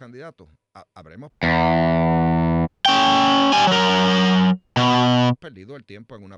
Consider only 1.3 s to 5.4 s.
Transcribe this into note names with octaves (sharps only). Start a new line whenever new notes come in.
E2
C#4 G5
G3 G#5
F#3 A#4
B2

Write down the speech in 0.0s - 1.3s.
candidatos, ha- habremos